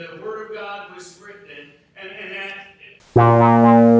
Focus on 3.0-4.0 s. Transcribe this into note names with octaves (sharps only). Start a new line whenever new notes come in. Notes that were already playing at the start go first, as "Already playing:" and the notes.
A#2
A#2
A#2